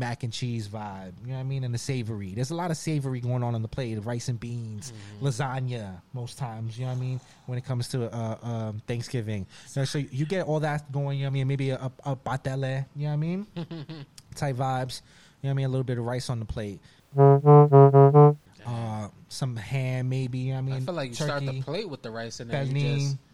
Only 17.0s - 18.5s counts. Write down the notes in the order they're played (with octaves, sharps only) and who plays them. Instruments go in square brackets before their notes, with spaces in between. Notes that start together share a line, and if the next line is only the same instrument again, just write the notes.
[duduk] C#3
D3
C#3
C#3
D3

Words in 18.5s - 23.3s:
Uh, some ham, maybe. You know what I mean? I feel like you start the plate with the rice and then you just